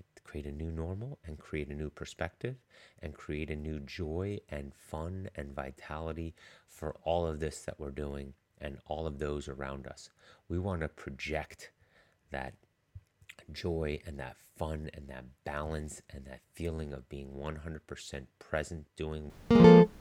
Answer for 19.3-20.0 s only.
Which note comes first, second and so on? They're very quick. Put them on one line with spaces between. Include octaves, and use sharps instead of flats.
A#3 G#3 F3 A4